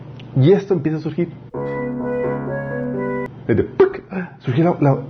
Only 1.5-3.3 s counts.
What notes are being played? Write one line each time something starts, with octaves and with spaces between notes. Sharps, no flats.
C#2 B4
B3
C#2 B4
C#2
C#2 C#5
B3
G3 B4